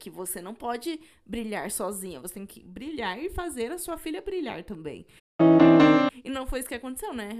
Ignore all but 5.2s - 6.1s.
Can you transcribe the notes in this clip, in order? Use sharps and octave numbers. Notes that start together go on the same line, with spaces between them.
E3 C#4 D#4
E3 C4 D4
D#3 C4 D4